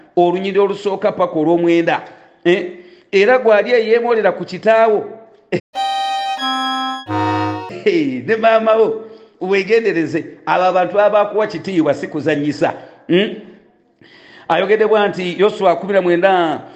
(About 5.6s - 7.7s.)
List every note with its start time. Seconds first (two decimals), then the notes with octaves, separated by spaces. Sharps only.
5.76 D#5 G5
6.40 C4 G#6
7.09 G#2 F#4 A#4